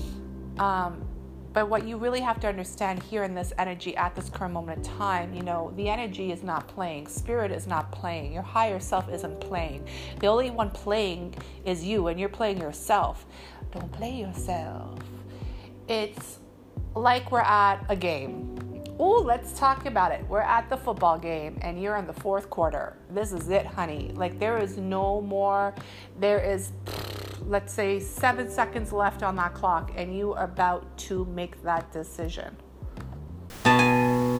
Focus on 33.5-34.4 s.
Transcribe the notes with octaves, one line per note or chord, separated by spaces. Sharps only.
B2 A5
G#5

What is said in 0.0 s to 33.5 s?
Um, but what you really have to understand here in this energy at this current moment of time, you know, the energy is not playing. Spirit is not playing. Your higher self isn't playing. The only one playing is you, and you're playing yourself. Don't play yourself. It's like we're at a game. Oh, let's talk about it. We're at the football game and you're in the fourth quarter. This is it, honey. Like, there is no more, there is let's say seven seconds left on that clock and you are about to make that decision.